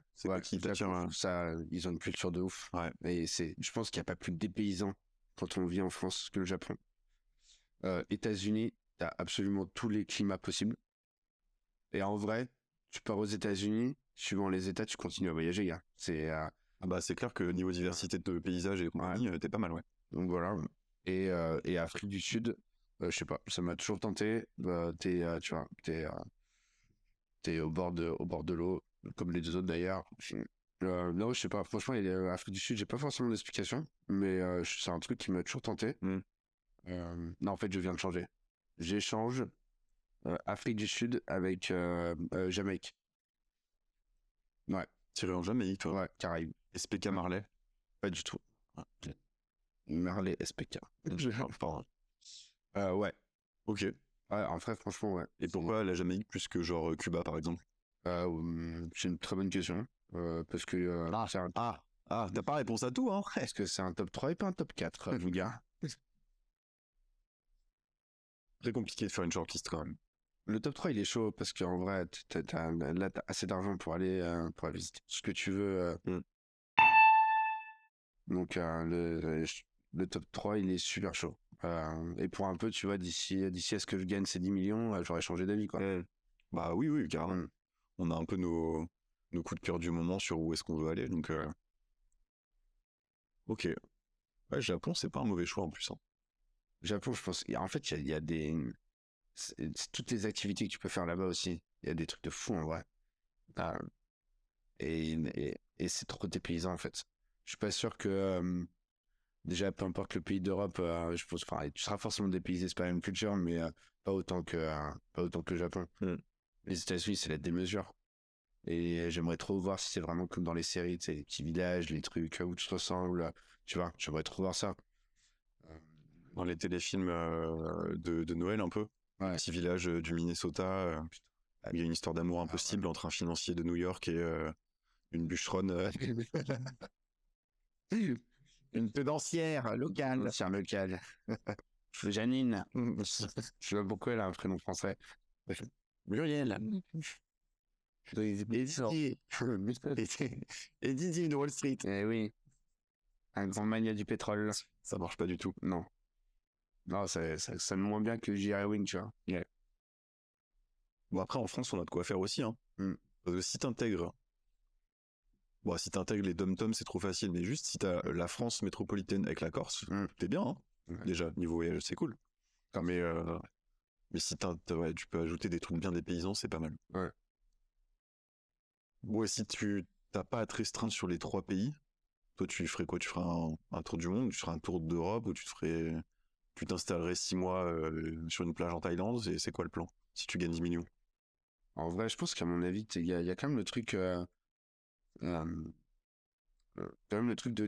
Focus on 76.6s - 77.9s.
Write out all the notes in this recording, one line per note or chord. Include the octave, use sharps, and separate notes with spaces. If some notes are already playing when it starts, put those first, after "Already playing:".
A5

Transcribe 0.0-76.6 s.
C'est ouais, qui Japon, euh, ça, ils ont une culture de ouf. Ouais. Et c'est, je pense qu'il n'y a pas plus dépaysant quand on vit en France que le Japon. Euh, États-Unis, t'as absolument tous les climats possibles. Et en vrai, tu pars aux États-Unis, suivant les États, tu continues à voyager, gars. C'est, euh, Ah bah, c'est clair que niveau diversité de paysages et compagnie, euh, t'es pas mal, ouais. donc voilà. Et, euh, et Afrique du Sud, euh, je sais pas, ça m'a toujours tenté. T'es, euh, tu vois, t'es, t'es au bord de, au bord de l'eau, comme les deux autres d'ailleurs. Non, je sais pas. Franchement, Afrique du Sud, j'ai pas forcément d'explication, mais c'est un truc qui m'a toujours tenté. Mm. Euh, non, en fait, je viens de changer. J'échange Afrique du Sud avec Jamaïque. Ouais, Tiré en Jamaïque, toi? ouais, Caraïbes. SPK Marley. Pas du tout. Marley SPK. Ah, pardon. Euh, ouais. Ok. Ouais, en vrai, franchement, ouais. Et pourquoi la Jamaïque plus que genre euh, Cuba, par exemple? Euh, hum, c'est une très bonne question. Euh, parce que euh, un, Ah, ah, t'as pas réponse à tout, hein? Est-ce que c'est un top 3 et pas un top 4, euh, mon gars Très compliqué de faire une shortlist quand même. Le top 3, il est chaud parce qu'en vrai, t'as, là, t'as assez d'argent pour aller, pour aller visiter ce que tu veux. Mm.